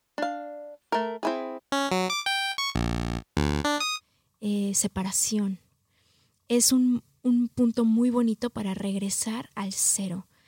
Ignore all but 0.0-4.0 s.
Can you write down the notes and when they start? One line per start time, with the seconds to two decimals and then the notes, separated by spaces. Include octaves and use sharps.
0.18 D4 F5
0.92 A3 A#4
1.23 C4 E4 G#4
1.72 C#4
1.91 F#3
2.10 D6
2.26 G5
2.58 C#6
2.75 A#1
3.37 D2
3.65 D4
3.80 D#6